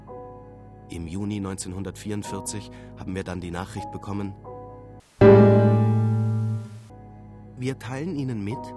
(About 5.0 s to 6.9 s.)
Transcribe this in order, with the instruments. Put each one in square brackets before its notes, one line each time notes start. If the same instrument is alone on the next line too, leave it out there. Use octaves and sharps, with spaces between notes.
[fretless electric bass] A2 G#3 [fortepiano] G3 D4